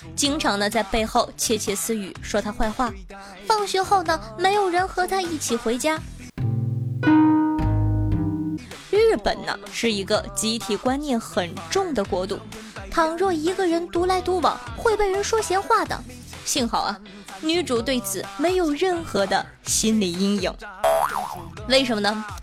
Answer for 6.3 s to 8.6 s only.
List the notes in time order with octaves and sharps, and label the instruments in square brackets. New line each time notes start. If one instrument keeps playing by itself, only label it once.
[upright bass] A2 C3
[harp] D#4 B4
[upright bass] G#1 D#3
G2 E3